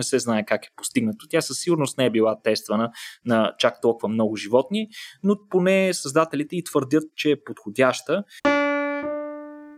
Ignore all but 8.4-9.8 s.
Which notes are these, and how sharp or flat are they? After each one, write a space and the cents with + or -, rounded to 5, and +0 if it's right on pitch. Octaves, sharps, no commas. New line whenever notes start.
D4 -40
D4 +15